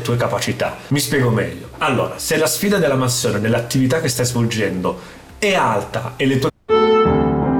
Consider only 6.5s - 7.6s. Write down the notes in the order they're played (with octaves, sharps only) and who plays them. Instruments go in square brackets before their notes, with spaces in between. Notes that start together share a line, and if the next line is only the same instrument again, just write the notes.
[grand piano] A2 F#3 B3 F#4 [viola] A4
[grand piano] D2 C3 E3 G3
C3 E3 G3 C4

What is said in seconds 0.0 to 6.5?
tue capacità. Mi spiego meglio. Allora, se la sfida della mansione nell'attività che stai svolgendo è alta e le tue